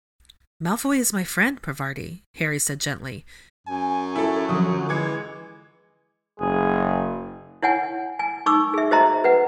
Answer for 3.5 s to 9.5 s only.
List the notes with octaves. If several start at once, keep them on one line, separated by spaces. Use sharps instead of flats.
F#2 G#5
E4 A4
D3 F3 F#3 F#4 D#6
E3 G#3 D6 G#6 C#7
F#1 G#4
E4 C#5 F#5 G#5
G#5
D#4 C#6 D6 E6
G#4 E5
F#4 C5 D#5 E5 A#5 C6
B4 F#5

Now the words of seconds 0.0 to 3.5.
Malfoy is my friend, Parvati, Harry said gently.